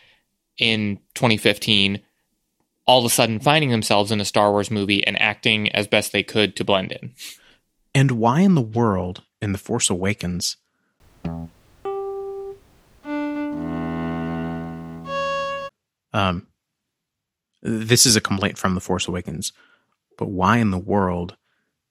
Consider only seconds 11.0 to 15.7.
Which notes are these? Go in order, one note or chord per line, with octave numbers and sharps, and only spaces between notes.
E2
G4
D4
E2
C#5